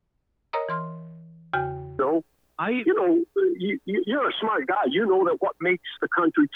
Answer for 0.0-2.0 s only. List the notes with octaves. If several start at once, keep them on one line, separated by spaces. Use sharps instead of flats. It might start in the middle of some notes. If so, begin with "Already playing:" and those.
A#4 C#5 D#5 A#5 D#6
E3 C6 F6
E2 C#3 F#4 G5